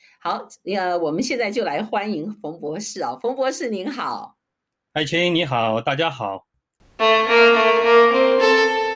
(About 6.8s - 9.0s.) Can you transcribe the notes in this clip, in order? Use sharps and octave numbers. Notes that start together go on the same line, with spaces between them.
A3
A#3
A3
A#3
C4
A4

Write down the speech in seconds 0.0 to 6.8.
好，呃，我们现在就来欢迎冯博士啊，冯博士您好，艾青你好，大家好。